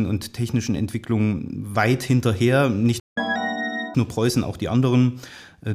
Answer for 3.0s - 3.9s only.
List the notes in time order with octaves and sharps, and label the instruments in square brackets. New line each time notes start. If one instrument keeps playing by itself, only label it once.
[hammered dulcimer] G2 E4 G5 [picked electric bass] A3 A#3 [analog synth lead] G#6
[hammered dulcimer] F#5 [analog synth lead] A#6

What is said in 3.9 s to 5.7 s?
nur Preußen, auch die anderen äh,